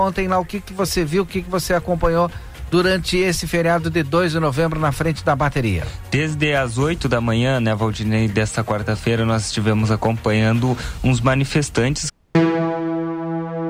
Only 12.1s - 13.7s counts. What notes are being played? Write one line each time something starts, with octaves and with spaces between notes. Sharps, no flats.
E3